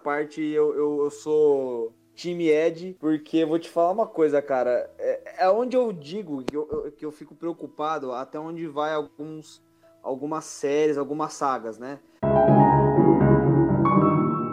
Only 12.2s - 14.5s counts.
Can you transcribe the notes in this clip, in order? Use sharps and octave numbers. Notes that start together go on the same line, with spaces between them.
C#2 E5
G5
C#3 G#3 G#5
A#5
C#2
C#3 E3 G3 B3
C#2
C#3 E3
G2
C#6
D#3 G3
E6
A#2